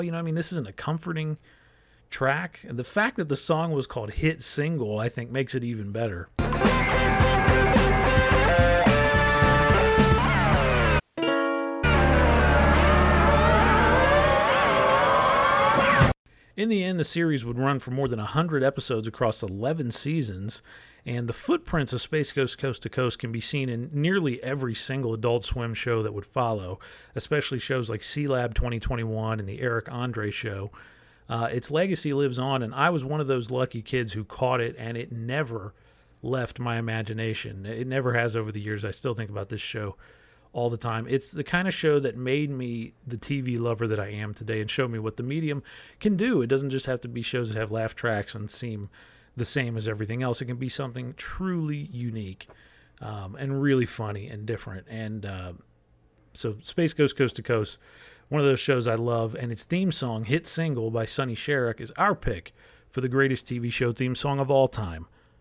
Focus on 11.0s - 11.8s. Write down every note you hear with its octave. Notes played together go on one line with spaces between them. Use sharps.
C#4 E4 A#4